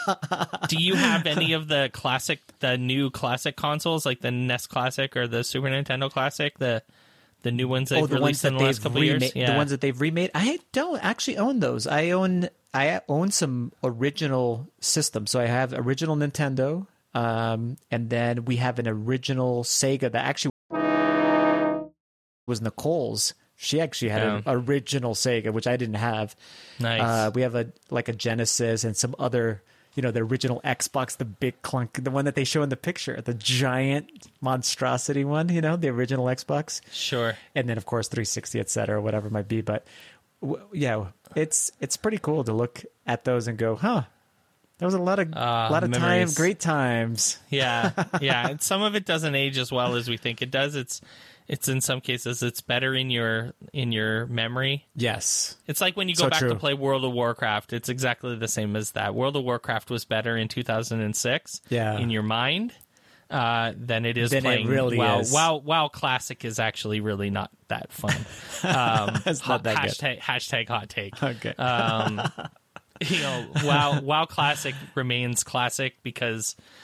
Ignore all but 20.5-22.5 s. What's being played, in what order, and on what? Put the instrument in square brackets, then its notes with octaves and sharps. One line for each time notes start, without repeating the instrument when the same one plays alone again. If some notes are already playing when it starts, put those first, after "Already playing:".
[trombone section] C#2 E3 D#4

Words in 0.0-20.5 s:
Do you have any of the classic, the new classic consoles, like the NES Classic or the Super Nintendo Classic, the the new ones they've oh, the ones that in the last they've couple remade, years? the ones that they've remade. I don't actually own those. I own I own some original systems. So I have original Nintendo, um, and then we have an original Sega that actually